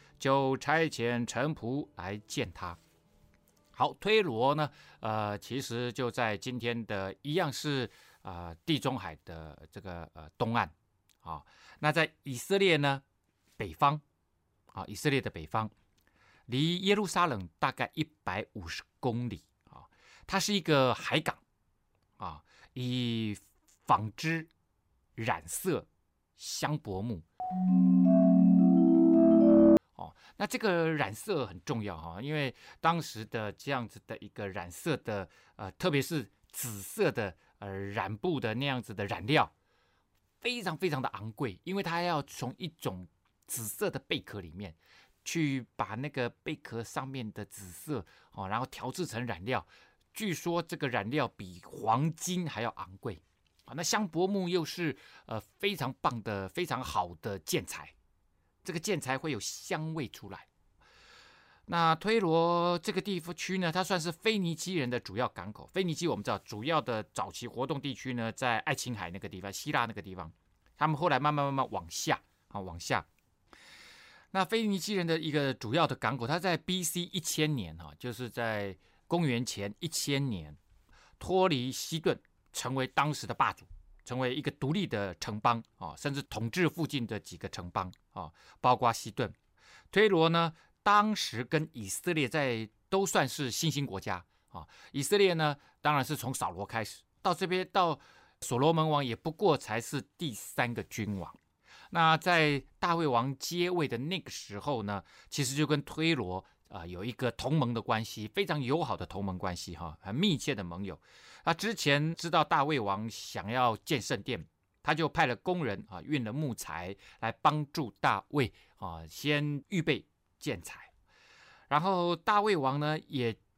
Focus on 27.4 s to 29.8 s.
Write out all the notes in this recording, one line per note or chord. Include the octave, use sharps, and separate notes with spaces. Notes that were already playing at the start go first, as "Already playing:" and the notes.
Already playing: F#5
F#3
C4
C4
A3 E5
F#3
C4
E4
E4
A3
A3 E5
E4
D5
E4